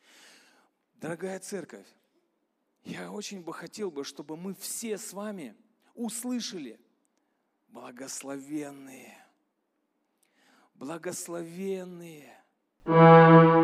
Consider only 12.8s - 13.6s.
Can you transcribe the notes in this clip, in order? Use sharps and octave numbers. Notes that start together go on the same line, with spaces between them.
E3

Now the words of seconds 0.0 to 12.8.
Дорогая церковь, я очень бы хотел бы, чтобы мы все с вами услышали благословенные, благословенные–